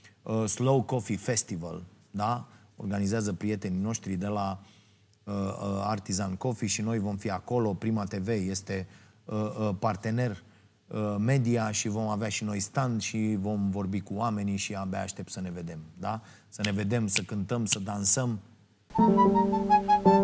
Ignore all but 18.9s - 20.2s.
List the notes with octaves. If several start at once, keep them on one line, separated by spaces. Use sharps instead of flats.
A5
A3 A#5
G3
B5
G3
A#5
A5
G#5
G#5
G3 A5